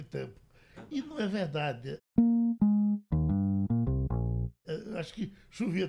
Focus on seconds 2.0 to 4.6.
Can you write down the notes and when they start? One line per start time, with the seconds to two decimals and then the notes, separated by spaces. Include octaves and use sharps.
2.18 A#3
2.61 G#3
3.12 D#2
3.29 G2
3.70 A#2
3.87 C2
4.10 A#1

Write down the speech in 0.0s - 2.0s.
tempo. E não é verdade.